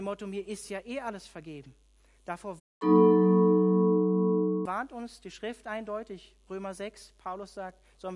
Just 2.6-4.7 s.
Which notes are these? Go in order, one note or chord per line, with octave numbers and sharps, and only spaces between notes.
F#3 A#3 D#4 A4 B5 C#6